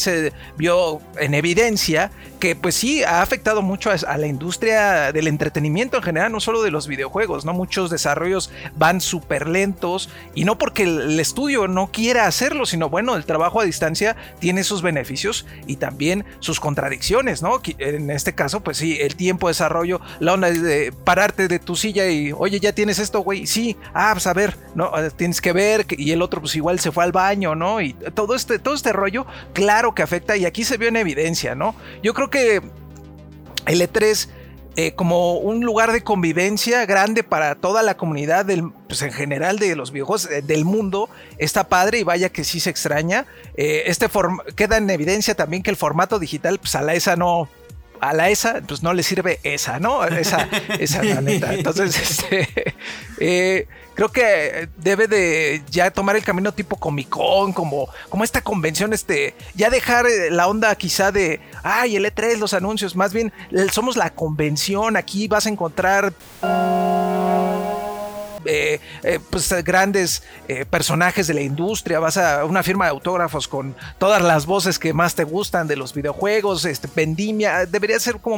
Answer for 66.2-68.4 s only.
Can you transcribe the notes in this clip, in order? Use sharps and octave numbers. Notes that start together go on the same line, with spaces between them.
F#3 G#3 F5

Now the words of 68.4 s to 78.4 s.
eh, eh, pues grandes personajes de la industria, vas a una firma de autógrafos con todas las voces que más te gustan de los videojuegos, este, Vendimia, debería ser como